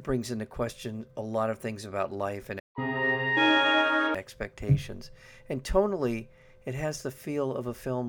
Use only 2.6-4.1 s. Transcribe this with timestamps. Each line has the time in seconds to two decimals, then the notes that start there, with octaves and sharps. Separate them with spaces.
2.78 C3 G#4 A#5
3.37 C#4 D#4 A#4 C#5 G#5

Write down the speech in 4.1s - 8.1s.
expectations. And tonally, it has the feel of a film